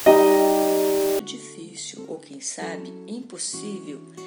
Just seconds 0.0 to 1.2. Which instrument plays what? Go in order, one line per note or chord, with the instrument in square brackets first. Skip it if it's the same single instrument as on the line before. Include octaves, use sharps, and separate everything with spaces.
[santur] G3 D#4 G4 [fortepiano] D#5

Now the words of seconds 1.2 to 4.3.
difícil, ou quem sabe impossível,